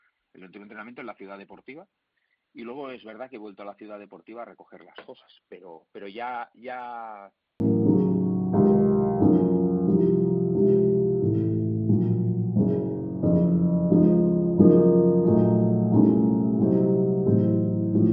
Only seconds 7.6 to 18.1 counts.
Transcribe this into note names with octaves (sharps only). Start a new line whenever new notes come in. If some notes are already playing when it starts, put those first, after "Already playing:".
Already playing: A1 A2 F#3 A#3 C#4
D#2 C#3 F#3
C#2 C3 D#3
F#2 F3 A#3 C#4
C2 C3 F3
C#2 C3 F3
A1 A2 A3
A#1 A#2 F#3
F#1 F#2 C#3
F#1 F2 C#3
C#2 C#3 F3 C4 D#4
F#2 C#3 F3 A#3 D#4
A#1 A#2 F#3 A3 D#4
C2 A#2 A3 C#4
C2 C3 F#3 C4 D#4
A1 A2 F#3 C4 D#4
A2 F3